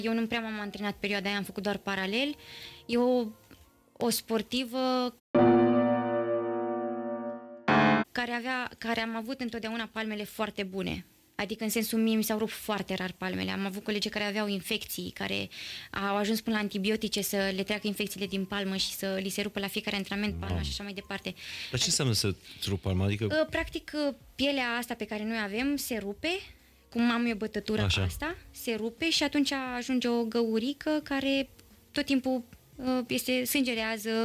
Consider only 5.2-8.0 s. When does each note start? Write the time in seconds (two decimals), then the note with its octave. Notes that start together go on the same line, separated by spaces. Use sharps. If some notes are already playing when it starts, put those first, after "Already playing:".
5.35 A#2 B3 D5
7.68 D2 G#2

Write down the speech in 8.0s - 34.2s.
care, avea, care am avut întotdeauna palmele foarte bune. Adică în sensul mie mi s-au rupt foarte rar palmele. Am avut colegi care aveau infecții, care au ajuns până la antibiotice să le treacă infecțiile din palmă și să li se rupă la fiecare antrenament palma wow. și așa mai departe. Dar ce înseamnă să rup palma? Adică... Uh, practic, uh, pielea asta pe care noi avem se rupe, cum am eu bătătura așa. asta, se rupe și atunci ajunge o găurică care tot timpul uh, este sângerează,